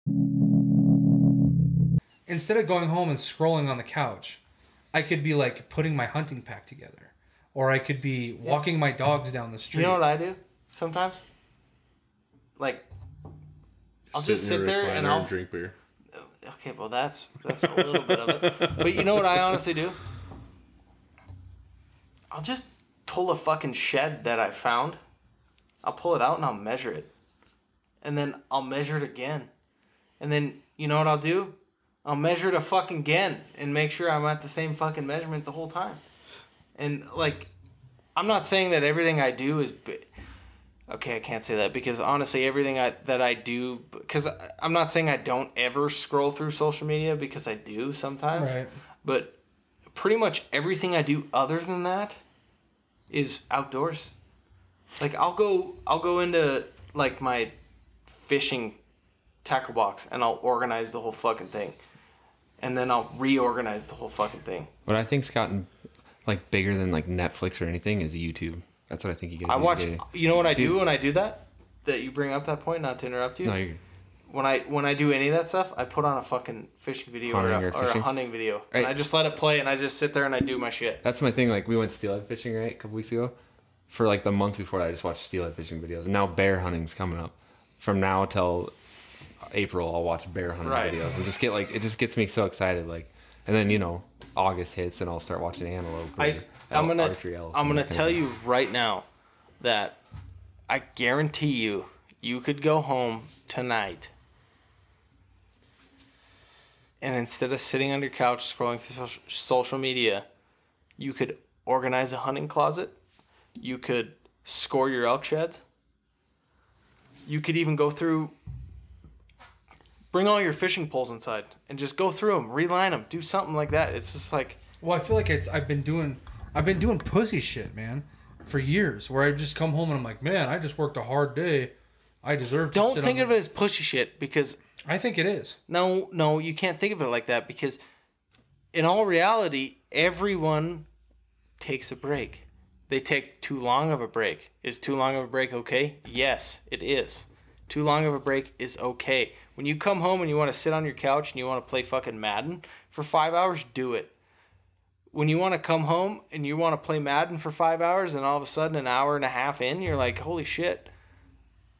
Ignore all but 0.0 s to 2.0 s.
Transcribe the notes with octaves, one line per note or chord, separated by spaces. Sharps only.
C3 E3 G#3 C#4
C3 E3 G#3 C#4
C3 E3 G#3 C#4
C3 E3 G#3 C#4
D2 C3 E3
C3 E3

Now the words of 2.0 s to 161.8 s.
Instead of going home and scrolling on the couch, I could be like putting my hunting pack together, or I could be walking my dogs down the street. You know what I do sometimes? Like, I'll just sit there and I'll. drink beer. Okay, well that's that's a little bit of it. But you know what I honestly do? I'll just pull a fucking shed that I found. I'll pull it out and I'll measure it. And then I'll measure it again. And then you know what I'll do? I'll measure it a fucking again and make sure I'm at the same fucking measurement the whole time. And like I'm not saying that everything I do is bi- Okay, I can't say that because honestly, everything I, that I do, because I'm not saying I don't ever scroll through social media because I do sometimes, Right. but pretty much everything I do other than that is outdoors. Like I'll go, I'll go into like my fishing tackle box and I'll organize the whole fucking thing, and then I'll reorganize the whole fucking thing. What I think's gotten like bigger than like Netflix or anything is YouTube. That's what I think you guys. I watch. do. You know what I do when I do that? That you bring up that point, not to interrupt you. No, you're, when I when I do any of that stuff, I put on a fucking fishing video or, a, or or a hunting video, and I just let it play, and I just sit there and I do my shit. that's my thing. Like we went steelhead fishing right a couple weeks ago. For like the month before that, I just watched steelhead fishing videos. And now bear hunting's coming up. From now till April, I'll watch bear hunting Right. videos and just get like it just gets me so excited. Like, and then you know August hits and I'll start watching antelope. or I I'm elk- gonna archery elk I'm gonna tell you right now that I guarantee you you could go home tonight and instead of sitting on your couch scrolling through social media, you could organize a hunting closet. You could score your elk sheds. You could even go through bring all your fishing poles inside and just go through them, reline them, do something like that. It's just like Well, I feel like it's I've been doing I've been doing pussy shit, man, for years where I just come home and I'm like, man, I just worked a hard day. I deserve. to Don't think of the-" it as pussy shit because I think it is. no, no, you can't think of it like that because in all reality, everyone takes a break. They take too long of a break. Is too long of a break okay? Yes, it is. Too long of a break is okay. When you come home and you want to sit on your couch and you want to play fucking Madden for five hours, do it. When you want to come home and you want to play Madden for five hours and all of a sudden an hour and a half in, you're like, holy shit.